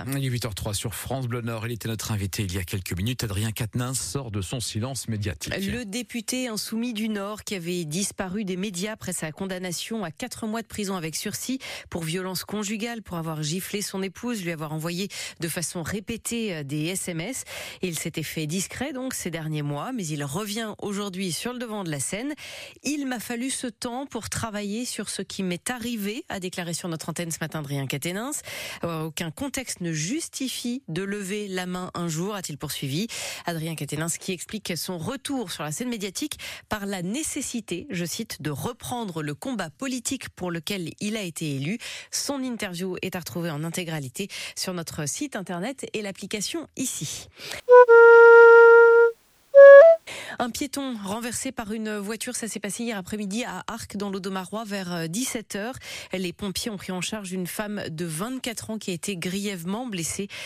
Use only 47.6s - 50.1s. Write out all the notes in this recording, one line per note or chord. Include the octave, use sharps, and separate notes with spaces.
B4
A#4
C#5
E5